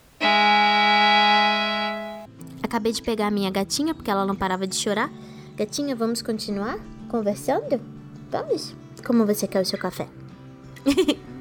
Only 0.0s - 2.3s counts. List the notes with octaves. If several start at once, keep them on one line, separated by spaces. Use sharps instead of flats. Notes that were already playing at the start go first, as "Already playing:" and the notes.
G#3 E5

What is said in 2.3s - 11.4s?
Acabei de pegar a minha gatinha porque ela não parava de chorar. Gatinha, vamos continuar conversando? Vamos? Como você quer o seu café?